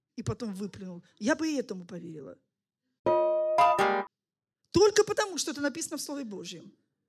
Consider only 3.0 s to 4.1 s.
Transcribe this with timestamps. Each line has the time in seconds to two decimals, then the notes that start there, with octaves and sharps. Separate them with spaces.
3.06 F4 D#5
3.58 F5 A5 B5 D#6
3.79 G3 G#3 A#3